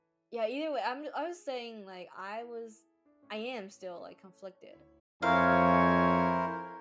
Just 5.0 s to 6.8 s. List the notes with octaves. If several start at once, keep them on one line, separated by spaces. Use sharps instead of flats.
F2 E4 A#4 C5 C#5 F5 G#5 C#6